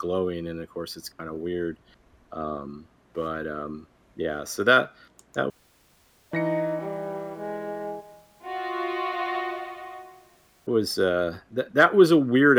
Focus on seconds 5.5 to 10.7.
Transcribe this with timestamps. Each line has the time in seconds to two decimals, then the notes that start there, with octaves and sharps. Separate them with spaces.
6.33 E3 D#4 A#6 C#7
6.82 G3
7.38 G#3
8.45 F4 F#4 D#5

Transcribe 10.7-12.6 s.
was uh, that that was a weird